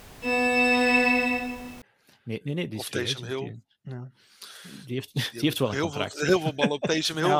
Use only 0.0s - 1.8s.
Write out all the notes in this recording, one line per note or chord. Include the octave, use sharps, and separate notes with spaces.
B3 E7